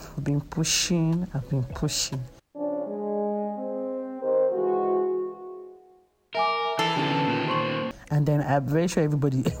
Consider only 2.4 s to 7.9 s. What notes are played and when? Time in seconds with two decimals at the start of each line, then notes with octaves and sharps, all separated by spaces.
2.56 C#3 F3 C#4 D4
2.87 G#3
3.57 C4
4.22 D#3 G4 A#4 C5
4.53 C#3 E3 G#3 F#4
6.35 A#4 E5 G#5 D6
6.79 E3 A4 C7
6.96 D3 E3 B3 C#4 G4
7.27 A#2 D#3
7.48 C5 C6 C#6 F#7